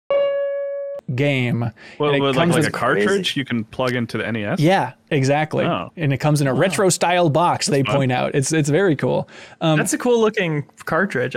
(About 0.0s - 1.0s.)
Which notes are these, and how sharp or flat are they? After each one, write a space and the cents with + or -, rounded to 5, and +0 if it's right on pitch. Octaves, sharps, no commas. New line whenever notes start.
C#5 +20